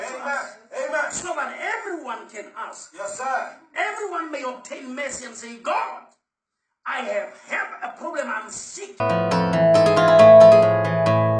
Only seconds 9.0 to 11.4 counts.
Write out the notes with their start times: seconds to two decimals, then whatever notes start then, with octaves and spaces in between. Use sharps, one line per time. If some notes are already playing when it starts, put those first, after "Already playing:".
Already playing: A2 B3
9.09 F3
9.31 F2 A4
9.53 E3
9.74 G#2 A4
9.86 G#4
9.96 E3 F4
10.08 E4
10.19 A2 A3
10.40 F3 A4
10.52 G#4
10.62 A2
10.84 E3
11.06 A2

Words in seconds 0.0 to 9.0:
Amen. us Amen. so that everyone can ask. Yes, sir. Everyone may obtain mercy and say, God, I have had a problem, I'm sick